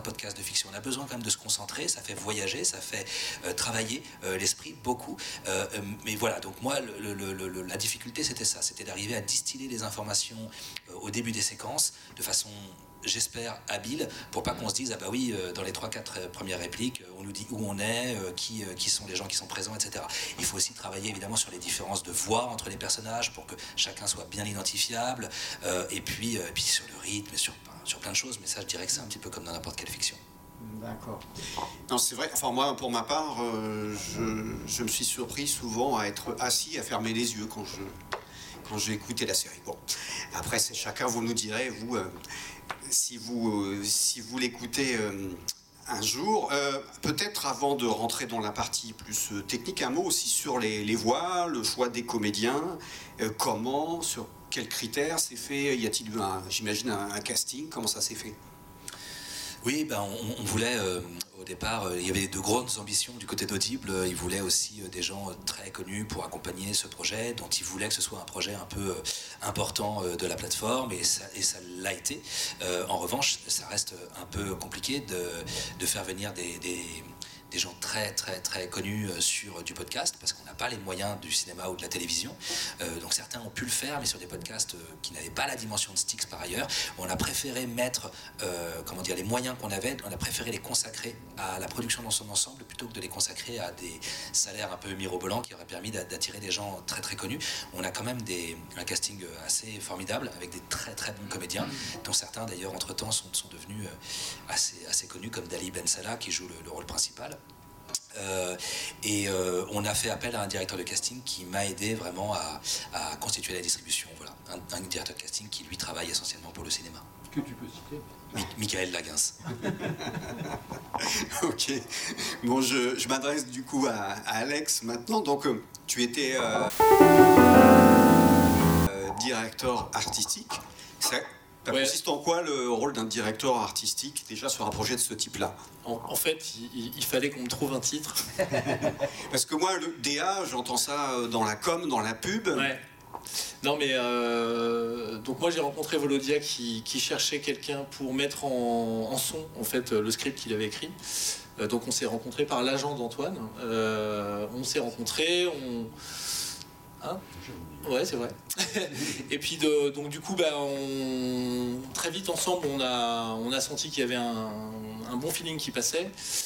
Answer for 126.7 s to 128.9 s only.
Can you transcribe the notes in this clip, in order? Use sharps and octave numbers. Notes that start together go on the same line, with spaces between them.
A4
G4
E3 D4 F#4
E3 D4 F#4
F#2 B3 D4
F#2 A3 C4
E3
E3
E3
F#2
E2
E2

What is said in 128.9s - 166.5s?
directeur artistique. Ça Ouais. consiste en quoi le rôle d'un directeur artistique déjà sur un projet de ce type-là? En, en fait, il, il fallait qu'on me trouve un titre. Parce que moi, le DA, j'entends ça euh, dans la com, dans la pub. Ouais. Non mais euh, donc moi j'ai rencontré Volodia qui, qui cherchait quelqu'un pour mettre en, en son en fait le script qu'il avait écrit. Euh, donc on s'est rencontré par l'agent d'Antoine. Euh, on s'est rencontré, on Hein ouais c'est vrai. Et puis donc du coup bah, très vite ensemble on a senti qu'il y avait un, bon feeling qui passait.